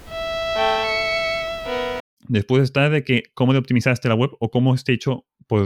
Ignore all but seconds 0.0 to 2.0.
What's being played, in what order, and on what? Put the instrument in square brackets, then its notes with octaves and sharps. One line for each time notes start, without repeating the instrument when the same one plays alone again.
[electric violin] E5
[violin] A3 G5
C#7
B3 A#4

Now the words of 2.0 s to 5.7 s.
Después está de que cómo de optimizar esté la web o cómo esté hecho por